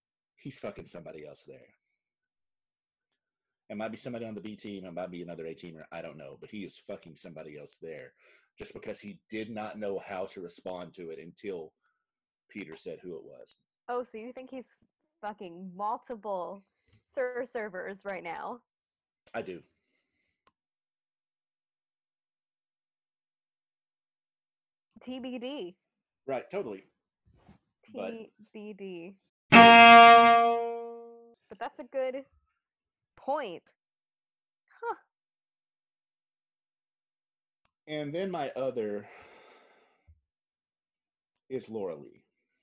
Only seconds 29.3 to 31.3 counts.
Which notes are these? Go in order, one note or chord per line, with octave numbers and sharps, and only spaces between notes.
A#3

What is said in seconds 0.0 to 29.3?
He's fucking somebody else there. It might be somebody on the B team. It might be another A teamer. I don't know. But he is fucking somebody else there just because he did not know how to respond to it until Peter said who it was. Oh, so you think he's fucking multiple Sir servers right now? I do. TBD. Right, totally. But- TBD.